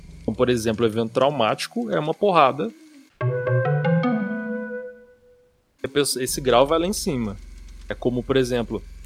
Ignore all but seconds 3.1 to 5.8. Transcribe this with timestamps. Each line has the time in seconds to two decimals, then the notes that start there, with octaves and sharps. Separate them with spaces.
3.21 B2
3.28 C3 B4
3.46 B2 C5
3.65 D3 B4
3.85 E3 C5
4.03 B3 B4
4.12 A3
4.21 G3
4.29 A3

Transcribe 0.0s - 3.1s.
Então, por exemplo, evento traumático é uma porrada,